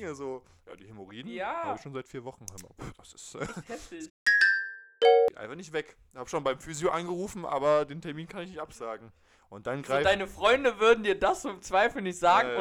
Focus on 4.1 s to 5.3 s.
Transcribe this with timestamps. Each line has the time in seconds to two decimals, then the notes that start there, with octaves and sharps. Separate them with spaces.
4.26 G#6 A#6
4.41 G6 A6
5.02 A#4 C#5 F#5